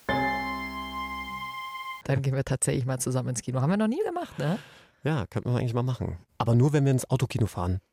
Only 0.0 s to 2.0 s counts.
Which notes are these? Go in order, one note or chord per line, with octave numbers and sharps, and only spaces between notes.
C2 C3 C#5 G#5 C6 A6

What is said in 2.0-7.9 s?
Dann gehen wir tatsächlich mal zusammen ins Kino. Haben wir noch nie gemacht, ne? Ja, könnten wir eigentlich mal machen. Aber nur, wenn wir ins Autokino fahren.